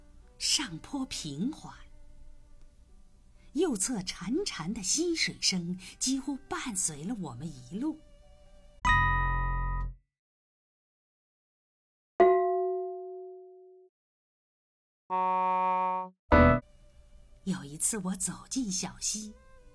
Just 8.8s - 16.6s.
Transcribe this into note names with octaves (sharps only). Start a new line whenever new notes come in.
F1 F4 B5 D#6 A#6
F#4 F5
F#3
E1 D#2 B3 D4 E5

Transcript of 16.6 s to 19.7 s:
有一次，我走进小溪，